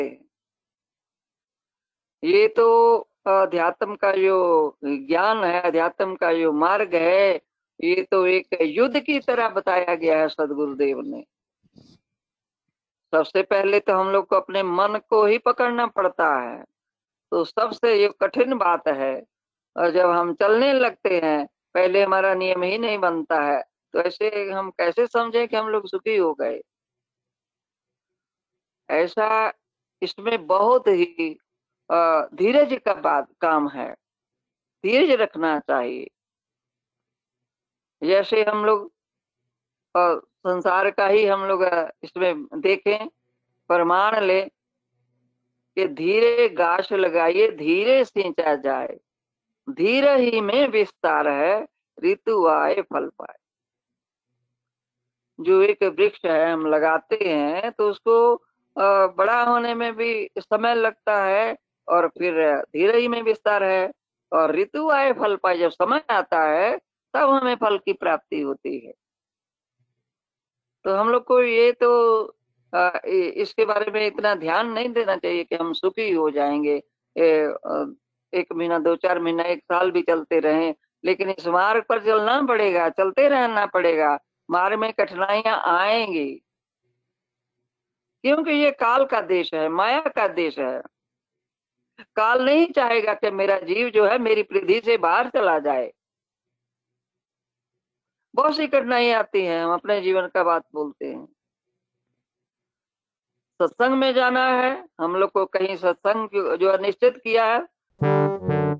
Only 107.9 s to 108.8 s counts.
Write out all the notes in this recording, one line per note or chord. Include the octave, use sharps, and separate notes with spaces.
D3 G3
F#2
D3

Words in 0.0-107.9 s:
हैं। ये तो अध्यात्म का जो ज्ञान है, अध्यात्म का जो मार्ग है, ये तो एक युद्ध की तरह बताया गया है सदगुरुदेव ने। सबसे पहले तो हम लोग को अपने मन को ही पकड़ना पड़ता है। तो सबसे ये कठिन बात है, और जब हम चलने लगते हैं, पहले हमारा नियम ही नहीं बनता है तो ऐसे हम कैसे समझे कि हम लोग सुखी हो गए? ऐसा इसमें बहुत ही धीरज का बात, काम है। धीरज रखना चाहिए। जैसे हम लोग संसार का ही हम लोग इसमें देखें, प्रमाण ले कि धीरे गाछ लगाइए, धीरे सिंचा जाए। धीरे ही में विस्तार है, ऋतु आए, फल पाए। जो एक वृक्ष है, हम लगाते हैं तो उसको बड़ा होने में भी समय लगता है और फिर धीरे ही में विस्तार है और ऋतु आए, फल पाए। जब समय आता है, तब हमें फल की प्राप्ति होती है। तो हम लोग को ये तो आ, इसके बारे में इतना ध्यान नहीं देना चाहिए कि हम सुखी हो जाएँगे। ए, एक महीना दो चार महीना एक साल भी चलते रहें लेकिन इस मार्ग पर चलना पड़ेगा चलते रहना पड़ेगा। मार्ग में कठिनाइयाँ आएँगी। क्योंकि ये काल का देश है माया का देश है। काल नहीं चाहेगा कि मेरा जीव जो है मेरी पृथ्वी से बाहर चला जाए। बहुत सी कठिनाई आती हैं, हम अपने जीवन का बात बोलते हैं। सत्संग में जाना है, हम लोग को कहीं सत्संग जो निश्चित किया है